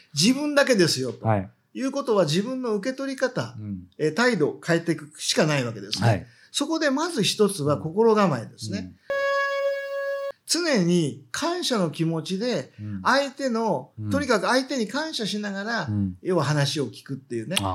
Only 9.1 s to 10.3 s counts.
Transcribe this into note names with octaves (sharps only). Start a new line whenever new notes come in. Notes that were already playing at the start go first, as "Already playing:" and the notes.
Already playing: C#5
C#5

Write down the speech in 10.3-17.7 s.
常に感謝の気持ちで、うん。相手の、うんとにかく相手に感謝しながら、うん要は話を聞くっていうね。